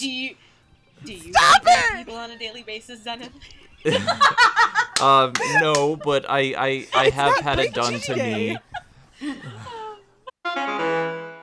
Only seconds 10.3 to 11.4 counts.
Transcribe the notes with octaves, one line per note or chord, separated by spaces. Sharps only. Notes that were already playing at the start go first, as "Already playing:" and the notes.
F4
C#4
G#3
E3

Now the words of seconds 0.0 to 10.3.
Do you, do you Stop it! people on a daily basis, Zenith? Um, no, but I I, I have had it done to me. Gigi.